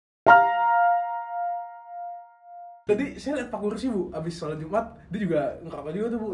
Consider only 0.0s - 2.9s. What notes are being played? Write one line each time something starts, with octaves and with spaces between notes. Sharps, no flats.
F5 A#5 F6